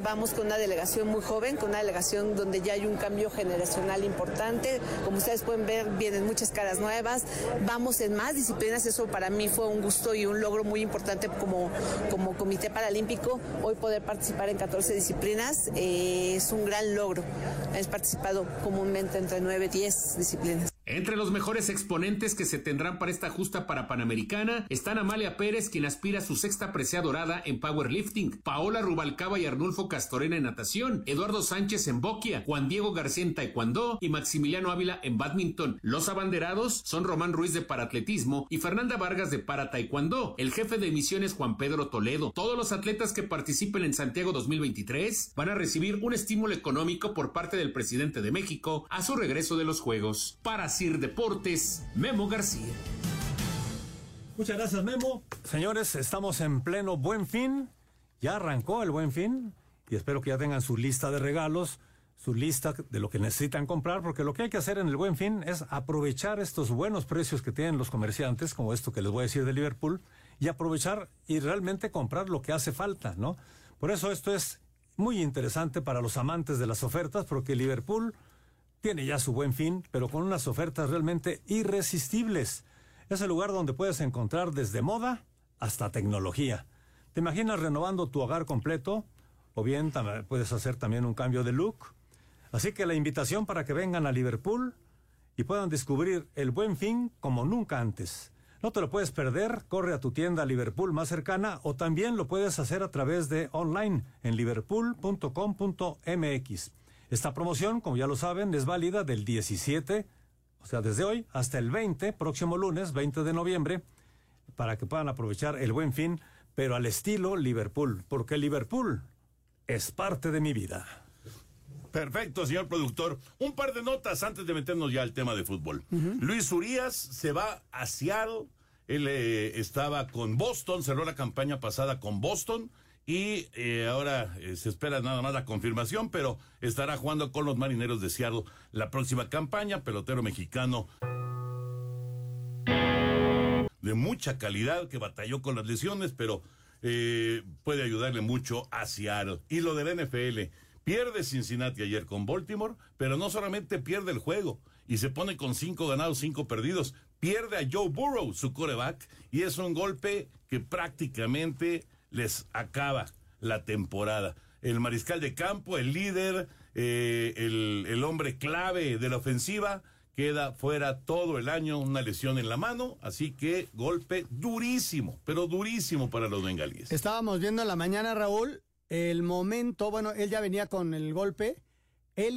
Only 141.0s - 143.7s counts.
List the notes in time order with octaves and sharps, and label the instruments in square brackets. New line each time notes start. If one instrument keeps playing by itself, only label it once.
[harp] B2 D#6
[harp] F#1 C#2 F#2 [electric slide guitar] B3 G#4